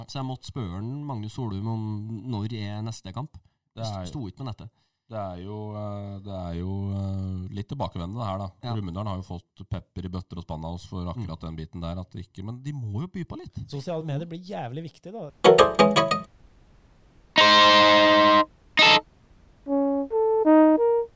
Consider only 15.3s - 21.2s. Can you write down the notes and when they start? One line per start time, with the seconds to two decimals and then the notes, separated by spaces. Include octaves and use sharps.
15.45 E3 F#3 F#4 A4 A#4
15.59 E4 G#4 A4 C5 D5 D#5
15.79 E3 G#3 C#4 D#5
15.96 E4 C#5 D#5 B5
16.11 D#5
17.38 D#4 C5
18.79 D#4 A4
19.68 C#4
20.12 A4
20.45 D#4
20.78 A#4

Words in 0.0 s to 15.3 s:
Så jeg måtte spørre Magnus Solum om når er neste kamp. Det Det er- sto ikke på nettet. Det er jo, eh, det er jo eh, litt tilbakevendende her, da. Ja. Brumunddal har jo fått pepper i bøtter og spann av oss for akkurat den biten der. At ikke, men de må jo by på litt. Sosiale medier blir jævlig viktig, da.